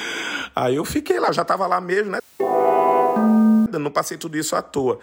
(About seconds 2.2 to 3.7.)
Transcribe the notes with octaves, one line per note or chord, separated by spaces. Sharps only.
G#1 E3 B3 G4
A3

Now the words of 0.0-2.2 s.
Aí eu fiquei lá, já tava lá mesmo, né?